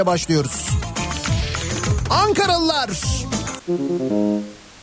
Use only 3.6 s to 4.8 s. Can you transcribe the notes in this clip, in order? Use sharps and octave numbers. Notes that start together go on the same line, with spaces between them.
F3
C#3
F3
C3
G#2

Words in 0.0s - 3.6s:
başlıyoruz. Ankaralılar